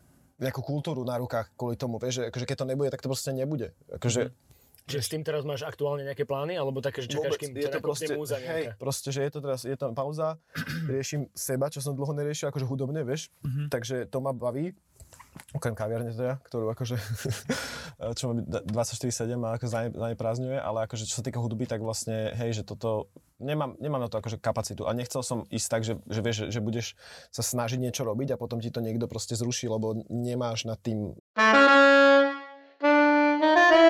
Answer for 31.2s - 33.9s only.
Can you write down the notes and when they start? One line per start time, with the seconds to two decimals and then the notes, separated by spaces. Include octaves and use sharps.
31.39 A3
31.53 C#4
31.68 C#4
32.83 D4
33.41 D#4
33.56 F4
33.71 E4